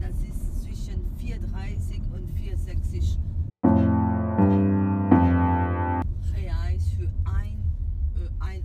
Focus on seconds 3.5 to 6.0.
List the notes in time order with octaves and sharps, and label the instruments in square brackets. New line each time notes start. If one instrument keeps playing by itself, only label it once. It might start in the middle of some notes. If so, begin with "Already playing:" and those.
[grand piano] F2 A2
G2
F2